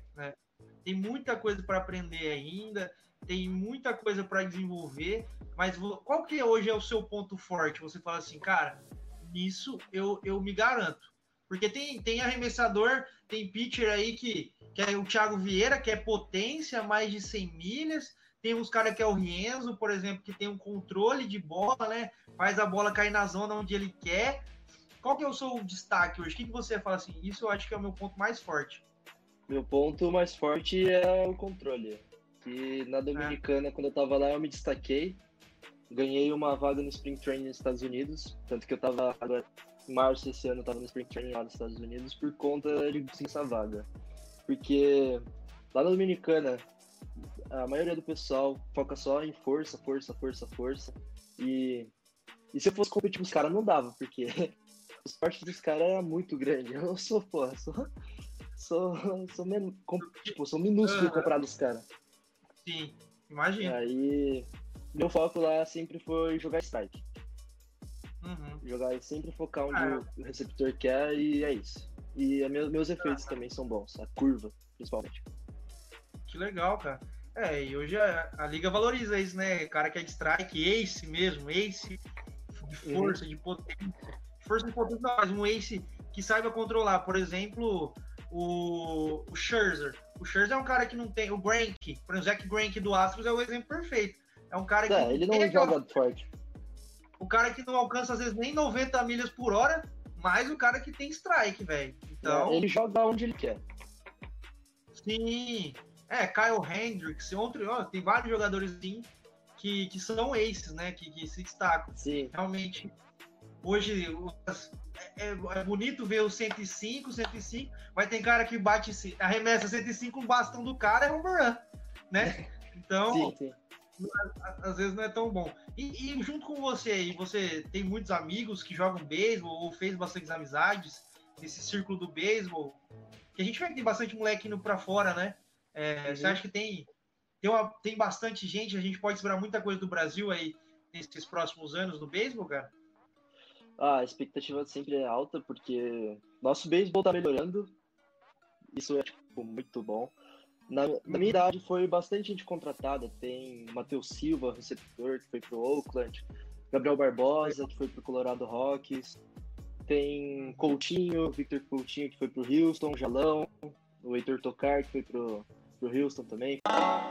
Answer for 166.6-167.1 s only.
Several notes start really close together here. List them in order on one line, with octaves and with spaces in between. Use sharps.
G#3 A3 C#4 E3 F#3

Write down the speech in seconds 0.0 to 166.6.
né? Tem muita coisa para aprender ainda, tem muita coisa para desenvolver, mas qual que hoje é o seu ponto forte? Você fala assim, cara, nisso eu, eu me garanto. Porque tem, tem arremessador, tem pitcher aí que, que é o Thiago Vieira, que é potência, mais de 100 milhas. Tem uns caras que é o Rienzo, por exemplo, que tem um controle de bola, né? Faz a bola cair na zona onde ele quer. Qual que é o seu destaque hoje? O que, que você fala assim? Isso eu acho que é o meu ponto mais forte. Meu ponto mais forte é o controle. Que na Dominicana, quando eu tava lá, eu me destaquei. Ganhei uma vaga no Spring Training nos Estados Unidos. Tanto que eu tava agora, março desse ano, eu tava no Spring Training lá nos Estados Unidos por conta de conseguir essa vaga. Porque lá na Dominicana, a maioria do pessoal foca só em força, força, força, força. E, e se eu fosse competir com os caras, não dava, porque o esporte dos caras era muito grande. Eu não sou, porra, sou. Sou, sou, men, tipo, sou minúsculo Aham. comparado aos caras. Sim, imagina. Aí, meu foco lá sempre foi jogar strike. Uhum. Jogar sempre focar onde Ah. o receptor quer e é isso. E meu- meus efeitos também são bons, a curva, principalmente. Que legal, cara. É, e hoje a, a liga valoriza isso, né? Cara que é de strike, ace mesmo, ace de força, de potência. Força de potência, não, mas um ace que saiba controlar. Por exemplo, o, o Scherzer. O Scherzer é um cara que não tem. O Grank, por exemplo, o Zach Grank do Astros é o exemplo perfeito. É um cara que. É, ele não joga forte. O cara que não alcança às vezes nem 90 milhas por hora, mas o cara que tem strike, velho. Então. Ele joga onde ele quer. Sim. É, Kyle Hendricks, outro, ó, tem vários jogadores assim que, que são aces, né? Que, que se destacam. Sim. Realmente, hoje os- é, é bonito ver o 105, 105, mas tem cara que bate, se- arremessa 105 com o bastão do cara é home run, né? Então, Sim, sim. Às vezes não é tão bom. E, e, junto com você aí, você tem muitos amigos que jogam beisebol ou fez bastantes amizades nesse círculo do beisebol? Que a gente vê que tem bastante moleque indo para fora, né? É, uhum. Você acha que tem, tem, uma, tem bastante gente, a gente pode esperar muita coisa do Brasil aí nesses próximos anos no beisebol, cara? Ah, a expectativa sempre é alta, porque nosso beisebol tá melhorando. Isso é, tipo, muito bom. Na, na, minha idade foi bastante gente contratada. Tem Matheus Silva, receptor, que foi pro Oakland. Gabriel Barbosa, que foi pro Colorado Rockies. Tem Coutinho, Victor Coutinho, que foi pro Houston. Jalão, o Heitor Tocar, que foi pro, pro Houston também.